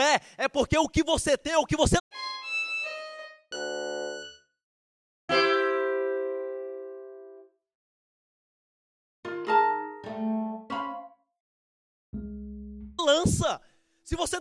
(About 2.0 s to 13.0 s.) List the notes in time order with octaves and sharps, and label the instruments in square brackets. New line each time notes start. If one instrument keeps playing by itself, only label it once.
[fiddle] G#5 C6
E6
D#5
[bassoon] D2 [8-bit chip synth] F#6
[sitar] E4 G4 C5
[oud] D#3 [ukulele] F4
[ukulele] G#4 A#4 A5
[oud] G3 A3
[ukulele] C#4 B5 [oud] C5 F5
[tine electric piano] C2 G#3